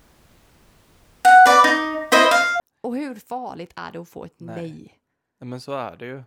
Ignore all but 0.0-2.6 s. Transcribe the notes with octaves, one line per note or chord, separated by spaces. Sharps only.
F#5
B4 D5
D#4
E4 C5 D#5 E5
F5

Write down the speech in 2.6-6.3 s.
Och hur farligt är det att få ett Nej. nej? Men så är det ju.